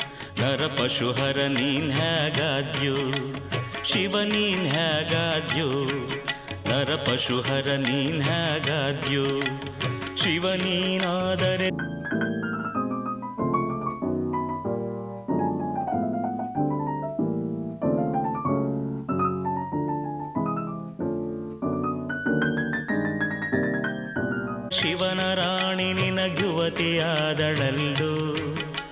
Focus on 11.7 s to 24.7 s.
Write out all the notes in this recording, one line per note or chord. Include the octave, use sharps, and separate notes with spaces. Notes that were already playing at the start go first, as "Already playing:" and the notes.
Already playing: E2 C#3 F3 A3
G6
G#6
A2 E3 G3 A#3 G6
G6
F6
E6
F6
E6
B2 G#3 C4 D#6
D6
D#6
B5
C#2 C3 F3 A3 C6
C#6
D6
D6
C#6
F#2 D#3 F#3 B3
B5
B5
A#2 G3 A#3
F#2 D3 F3 G#3 B3 A#5
G#5
A5
G#5
G5
F#5
A2 F3 G#3 B3 F5
E5
F5
F#5
F#5
D2 D3 G3 C4 G5
B5
A5
A#5
E5
A2 E3 G3 A#3
D#2 C#3 F3 A3 C4 D5
F5
G5
A5
D6
C#2 C#3 F#3 A3 C#4 C#6
F#2 C#3 F#3 E6
D#6
E6
A5
A#5
D2 D3 F3 A#5
A5
G#5
A5
C3 E3 G#3 B5
D#6
E6
D6
F2 D3 F3 A3 C#4
F#2 D3 F#3 B3 D6
D6
D#6
F#6
D#2 D3 F#3 A#3 C#4 F#6
G6
G#6
A6
G2 D#3 G#3 A#6
A6
G#6
A#6
A#6
C3 D#3 G3 A#3 A6
A6
G#6
G6
C2 A#2 G3 B3 F#6
F6
D#6